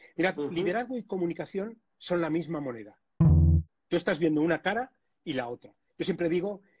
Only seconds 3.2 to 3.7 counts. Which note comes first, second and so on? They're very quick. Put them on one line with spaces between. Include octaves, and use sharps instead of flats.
E3 D3 E2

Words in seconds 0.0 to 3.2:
Mira, liderazgo y comunicación son la misma moneda.